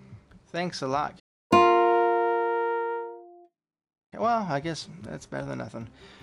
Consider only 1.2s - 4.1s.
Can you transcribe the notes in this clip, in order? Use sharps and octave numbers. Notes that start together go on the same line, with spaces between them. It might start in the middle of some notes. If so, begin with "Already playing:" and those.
F4 A#4